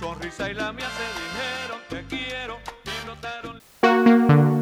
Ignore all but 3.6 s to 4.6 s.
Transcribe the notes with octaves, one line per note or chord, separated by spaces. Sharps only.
A#3 F#4
A#3
D3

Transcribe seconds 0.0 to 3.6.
sonrisa y la mía se dijeron te quiero y notaron